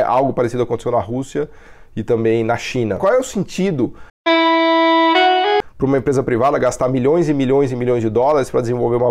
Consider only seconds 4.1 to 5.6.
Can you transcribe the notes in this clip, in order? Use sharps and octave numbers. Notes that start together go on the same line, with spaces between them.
E4
F#4
G#4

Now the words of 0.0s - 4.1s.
Algo parecido aconteceu na Rússia e também na China. Qual é o sentido